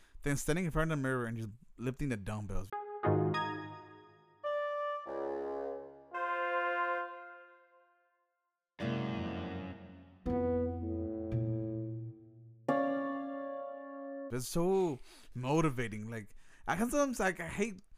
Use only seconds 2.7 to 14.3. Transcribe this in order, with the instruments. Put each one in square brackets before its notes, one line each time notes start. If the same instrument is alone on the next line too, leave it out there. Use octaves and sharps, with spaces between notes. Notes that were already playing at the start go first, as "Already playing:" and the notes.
[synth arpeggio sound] G#4
G#2 D#3 D#4 F4 F#4 G#4
A#5 D#6 G#6
[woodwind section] D5
C#2
[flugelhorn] F4 [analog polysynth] C5
[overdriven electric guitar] F#2 [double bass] C3 G#3 [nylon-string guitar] A#3 E4 D5
[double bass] F2
[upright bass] F2 E4 [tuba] B3
[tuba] A2
[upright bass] A#2
[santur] C#4 D5 F5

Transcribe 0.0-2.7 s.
than standing in front of the mirror and just lifting the dumbbells.